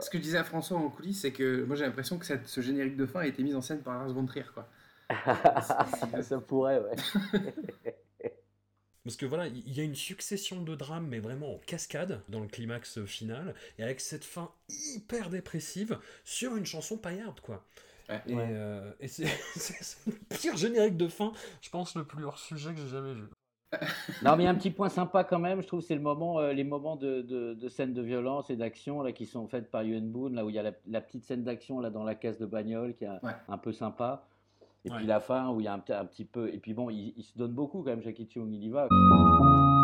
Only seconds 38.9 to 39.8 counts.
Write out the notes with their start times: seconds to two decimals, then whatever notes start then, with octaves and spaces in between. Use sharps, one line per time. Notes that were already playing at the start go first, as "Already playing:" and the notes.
Already playing: F#1 D#6
39.11 E2
39.40 C#3 D#6